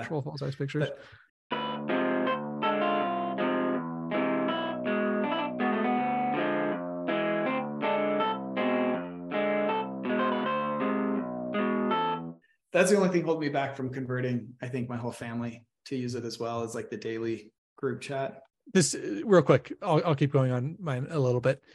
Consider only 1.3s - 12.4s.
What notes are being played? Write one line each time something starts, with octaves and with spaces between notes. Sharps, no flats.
D2 B4
C3 F3 G#3
D2 C5
D3 G#3 A4
F4
C2
C3 F3 G#3
E2
C3 E3 G#3
B1 E4
B2 G#3
B1 D4
E4
D4
B2 G#3 B3
A3
B3
D2
D3 F3 G#3
F2
E3 G#3
D2 C4
D3 G#3 D4
C2 A4
B2 G#3 C4
F2
D3 G#3
C2 A4
B2 G#3
C5
B4
D2 C5
C3 G#3
B1
B2 G#3
E2 A4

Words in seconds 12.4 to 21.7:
that's the only thing holding me back from converting, I think, my whole family to use it as well as like the daily group chat. This uh, real quick I'll, I'll keep going on mine a little bit.